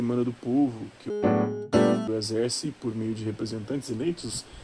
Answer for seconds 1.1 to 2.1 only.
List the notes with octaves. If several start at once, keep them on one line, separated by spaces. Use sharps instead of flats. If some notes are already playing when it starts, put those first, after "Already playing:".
Already playing: G#3
A2 F#3 B3 D4 F#4
A#2 G3 A3 B3 D4 G4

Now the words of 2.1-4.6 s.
o exerce por meio de representantes eleitos